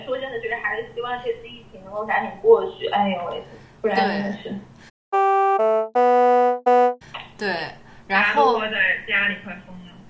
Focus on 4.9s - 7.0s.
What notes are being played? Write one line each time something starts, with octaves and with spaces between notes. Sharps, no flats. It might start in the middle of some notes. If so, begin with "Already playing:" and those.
G4
A3
B3
B3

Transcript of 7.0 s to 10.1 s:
对，然后在家里快疯了。